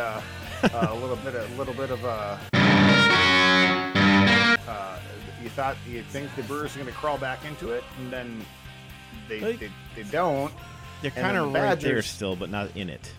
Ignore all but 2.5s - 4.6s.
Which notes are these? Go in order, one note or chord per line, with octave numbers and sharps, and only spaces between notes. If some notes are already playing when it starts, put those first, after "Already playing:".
C#2 G2
A#4
C#4 F#4
G2
A#3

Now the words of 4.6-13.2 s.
Uh, you thought you think the Brewers are going to crawl back into it, and then they Like- they, they don't. They're kind the of right there still, but not in it.